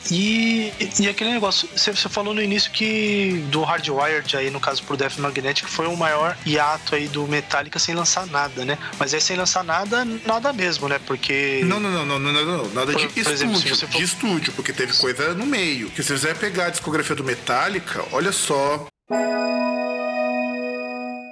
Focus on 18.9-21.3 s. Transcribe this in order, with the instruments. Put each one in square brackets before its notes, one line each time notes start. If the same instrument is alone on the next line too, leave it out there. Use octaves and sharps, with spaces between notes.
[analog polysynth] B3 D#7 [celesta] G#4 E5 G#5 [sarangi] D#5